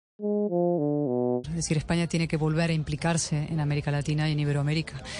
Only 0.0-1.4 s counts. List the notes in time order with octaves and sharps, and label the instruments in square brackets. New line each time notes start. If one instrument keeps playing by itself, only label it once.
[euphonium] G#3
F3
D3
B2